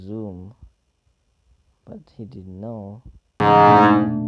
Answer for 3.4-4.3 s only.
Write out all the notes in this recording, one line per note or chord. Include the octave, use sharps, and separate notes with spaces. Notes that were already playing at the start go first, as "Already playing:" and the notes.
Already playing: G#2 C#3 E3 A3 C#4
B2 A3 D4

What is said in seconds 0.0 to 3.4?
zoom. But he didn't know